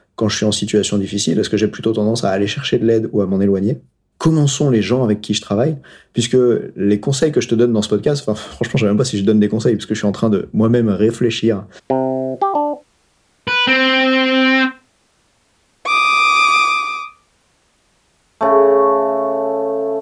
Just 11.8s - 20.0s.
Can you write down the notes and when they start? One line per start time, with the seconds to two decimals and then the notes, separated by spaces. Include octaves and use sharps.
11.90 C3
12.42 G4
12.55 D4
13.48 B4
13.67 C4
15.86 D6 D#6
18.41 C#3 A3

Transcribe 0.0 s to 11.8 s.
quand je suis en situation difficile Est-ce que j'ai plutôt tendance à aller chercher de l'aide ou à m'en éloigner? Comment sont les gens avec qui je travaille Puisque les conseils que je te donne dans ce podcast, franchement, je sais même pas si je donne des conseils, parce que je suis en train de moi-même réfléchir